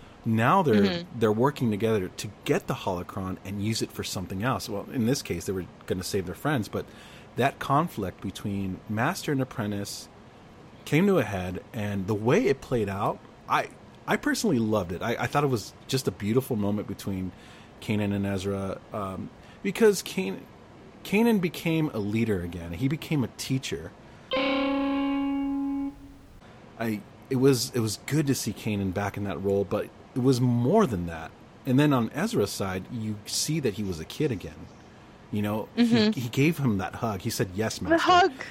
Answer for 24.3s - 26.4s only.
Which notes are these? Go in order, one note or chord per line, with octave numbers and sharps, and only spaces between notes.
C#4 C5